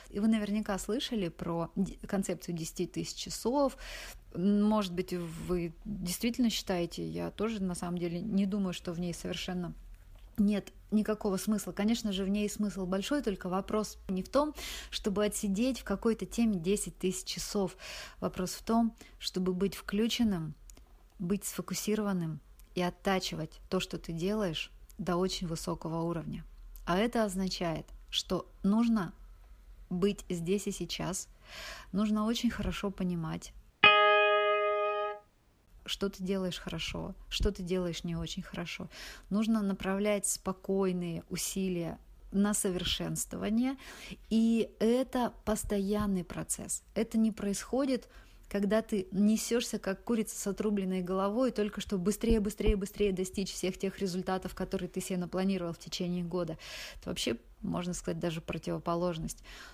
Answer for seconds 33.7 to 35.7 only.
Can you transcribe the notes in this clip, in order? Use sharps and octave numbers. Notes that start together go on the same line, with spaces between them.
G#4 D#5